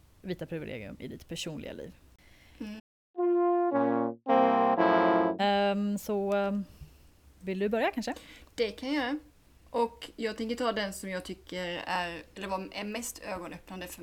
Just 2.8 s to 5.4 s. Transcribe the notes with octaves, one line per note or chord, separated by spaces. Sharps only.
F4
A#2 C#4
C2 A#3 C4
F#2 A2 F3 E4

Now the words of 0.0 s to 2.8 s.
vita privilegium i ditt personliga liv. Mm.